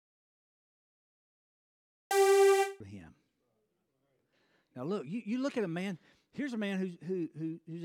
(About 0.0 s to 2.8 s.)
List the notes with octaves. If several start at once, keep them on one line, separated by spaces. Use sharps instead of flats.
G4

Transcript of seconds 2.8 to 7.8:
to him. Now, look, you, you look at a man, here's a man who's, who, who, who's